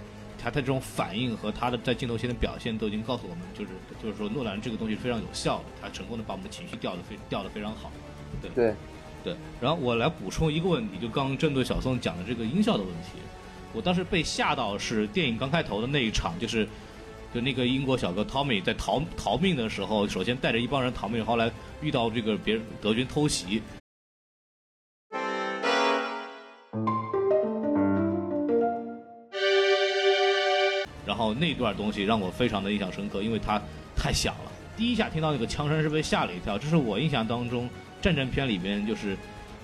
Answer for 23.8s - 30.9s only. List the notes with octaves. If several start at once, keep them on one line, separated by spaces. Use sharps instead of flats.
E3 G3 C4 A4
A#3 C#4 G4 G#4 A#4 B4 E5
A2
C6
G4
D#5
A3
D4
G2
E4
F4
D4
A#3
F5
G4 D5 F#5 G5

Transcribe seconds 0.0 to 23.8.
他的这种反应和他的在镜头前的表现都已经告诉我们，就是就是说诺兰这个东西非常有效的，他成功的把我们的情绪调的非调的非常好。对对，对，然后我来补充一个问题，就刚刚针对小宋讲的这个音效的问题，我当时被吓到是电影刚开头的那一场，就是 就那个英国小哥 Tommy 在逃逃命的时候，首先带着一帮人逃命，后来遇到这个别人德军偷袭，